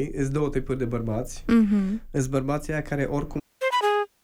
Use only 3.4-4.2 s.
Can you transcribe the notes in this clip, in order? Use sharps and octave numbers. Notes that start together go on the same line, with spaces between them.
C5
B5
G#4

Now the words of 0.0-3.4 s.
sunt două tipuri de bărbați. Mm-hmm. Sunt bărbații aia care oricum